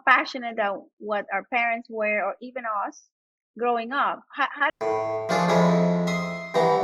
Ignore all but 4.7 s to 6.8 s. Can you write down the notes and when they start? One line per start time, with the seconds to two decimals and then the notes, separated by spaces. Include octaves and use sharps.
4.81 A2
5.29 F3 A3 D4 F4 G#4 A4
5.49 F2 G#3 E4 C#5 D#6
6.07 E5 C6 D#6
6.54 G2 E3 B3 A#5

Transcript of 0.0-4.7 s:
passionate than what our parents were, or even us growing up. How, how